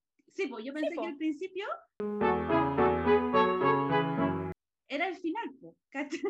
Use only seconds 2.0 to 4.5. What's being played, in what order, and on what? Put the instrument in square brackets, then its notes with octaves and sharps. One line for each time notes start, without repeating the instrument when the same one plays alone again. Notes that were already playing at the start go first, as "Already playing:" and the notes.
Already playing: [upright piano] G#3
[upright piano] E2 [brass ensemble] F#4 A4
[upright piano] C#3 [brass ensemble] E4 G#4
[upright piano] E2 [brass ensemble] F#4 A4
[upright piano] B3 [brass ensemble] G#4 B4
[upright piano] F#3 [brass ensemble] A4 C#5
[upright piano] C#3 [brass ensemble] A4 C#5
[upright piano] E3 [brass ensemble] G#4 B4
[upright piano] F#2 [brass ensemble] C#4 E4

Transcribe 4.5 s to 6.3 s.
era el final, pues,